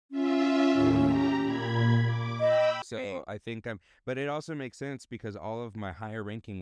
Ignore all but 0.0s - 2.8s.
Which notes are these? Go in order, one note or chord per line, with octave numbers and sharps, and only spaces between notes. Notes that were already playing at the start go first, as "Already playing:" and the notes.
C#4 F4 E5
D#2 A2
G4 A#5
A#2 B5 G#6
D6
D#5 G5 B5 E6